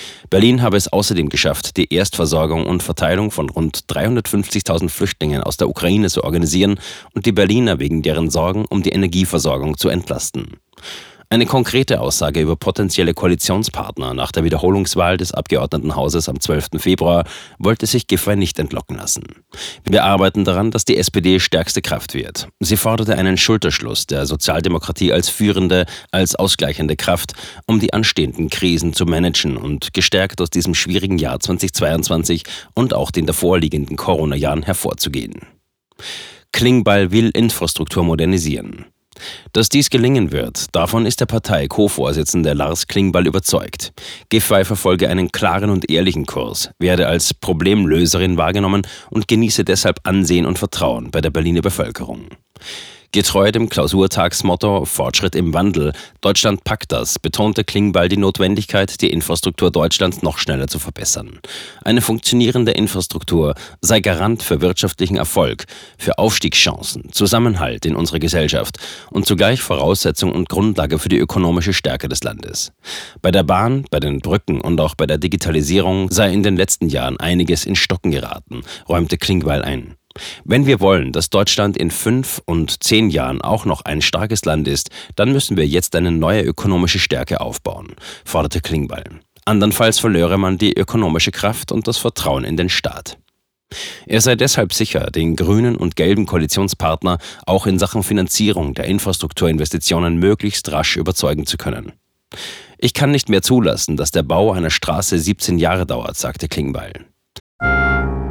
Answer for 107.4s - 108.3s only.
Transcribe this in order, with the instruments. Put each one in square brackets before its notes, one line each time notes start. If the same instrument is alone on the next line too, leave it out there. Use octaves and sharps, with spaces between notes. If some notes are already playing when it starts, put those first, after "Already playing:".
[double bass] C2 C#3 [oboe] F5